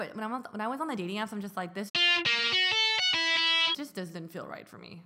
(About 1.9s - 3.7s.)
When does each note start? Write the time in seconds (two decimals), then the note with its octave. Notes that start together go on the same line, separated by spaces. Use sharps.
1.96 F4
2.26 A#3
2.52 F#4
2.71 A4
2.99 F#5
3.14 E4
3.37 E4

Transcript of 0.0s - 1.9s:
But when I'm on, when I was on the dating apps, I'm just like, this